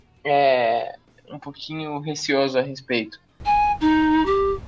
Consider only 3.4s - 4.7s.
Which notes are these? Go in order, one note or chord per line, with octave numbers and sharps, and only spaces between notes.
G#5
D#4
G4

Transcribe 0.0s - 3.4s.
é, um pouquinho receoso a respeito.